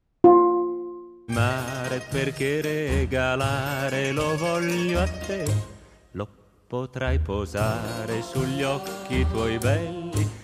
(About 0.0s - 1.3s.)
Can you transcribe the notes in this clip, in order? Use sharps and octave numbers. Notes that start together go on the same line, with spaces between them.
F4